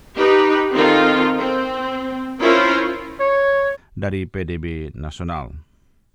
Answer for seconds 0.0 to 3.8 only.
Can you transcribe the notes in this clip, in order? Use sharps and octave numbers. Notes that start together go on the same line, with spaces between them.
D#4 G4 B4
D#3 C4 D#4 F4 A4
C4
C#4 E4 F4 A#4 C5 C#5
C#5